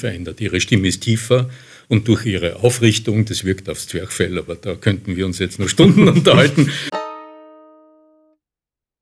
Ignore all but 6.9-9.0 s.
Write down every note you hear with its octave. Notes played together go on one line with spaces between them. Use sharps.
D#4 A4 D#5